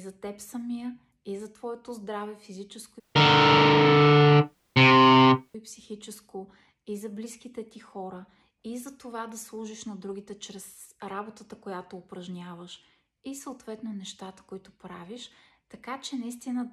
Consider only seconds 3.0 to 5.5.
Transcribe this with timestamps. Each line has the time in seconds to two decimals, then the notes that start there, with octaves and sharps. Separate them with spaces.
3.16 D3 A#4
4.77 C3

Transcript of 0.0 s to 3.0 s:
за теб самия, и за твоето здраве, физическо